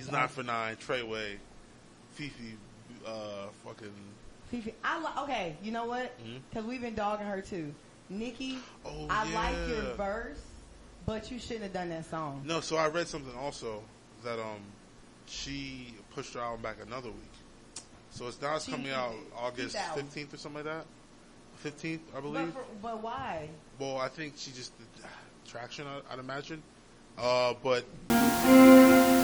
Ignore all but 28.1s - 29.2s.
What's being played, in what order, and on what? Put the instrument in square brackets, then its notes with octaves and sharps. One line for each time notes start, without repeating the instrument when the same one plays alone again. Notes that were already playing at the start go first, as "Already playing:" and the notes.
Already playing: [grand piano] D#3 A#3 F4
A#3
[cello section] C4 [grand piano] F4
[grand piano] F4
F4